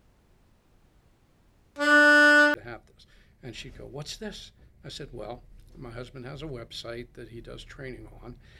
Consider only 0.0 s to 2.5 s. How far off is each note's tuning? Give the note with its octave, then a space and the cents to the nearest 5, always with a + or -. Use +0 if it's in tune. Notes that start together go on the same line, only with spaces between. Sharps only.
D4 +5